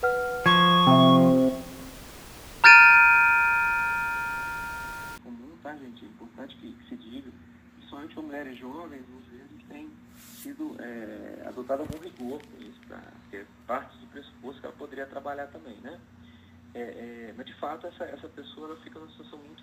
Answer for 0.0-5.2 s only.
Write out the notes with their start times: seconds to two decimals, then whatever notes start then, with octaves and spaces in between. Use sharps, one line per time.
0.03 B4 F#5 F6
0.46 F3 C#6 G#6
0.87 C3 E5 G5
2.64 A#5 F6 G6 A6 D7 D#7